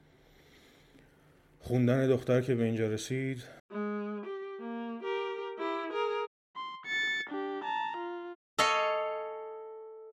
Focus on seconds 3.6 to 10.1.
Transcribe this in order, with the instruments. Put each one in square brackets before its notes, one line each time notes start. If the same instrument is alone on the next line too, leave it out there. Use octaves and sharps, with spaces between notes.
[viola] G#3
G4
A#3
G4 A#4
E4 G4
G#4 A#4
[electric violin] C6
A6 C#7
D4 G4
A5 A#5
F4
[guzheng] A4 C#5 D#5 F5 G#5